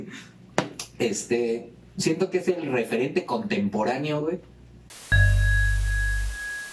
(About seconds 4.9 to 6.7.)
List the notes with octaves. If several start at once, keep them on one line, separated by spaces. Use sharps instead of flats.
G1 G#6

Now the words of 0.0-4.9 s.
Este, siento que es el referente contemporáneo, güey,